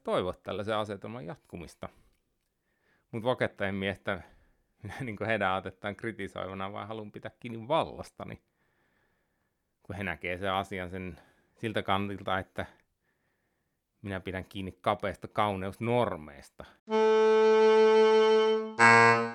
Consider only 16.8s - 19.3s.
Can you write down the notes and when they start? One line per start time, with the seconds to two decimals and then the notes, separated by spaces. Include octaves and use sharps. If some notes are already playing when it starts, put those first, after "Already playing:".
16.90 A3
18.79 A#2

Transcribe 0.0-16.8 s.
toivoa tällaisen asetelman jatkumista. Mutta vokettajien miestä niin heidän ajatettaan kritisoivana, vaan haluan pitää kiinni vallastani. Kun he näkee sen asian sen siltä kantilta, että minä pidän kiinni kapeista kauneusnormeista,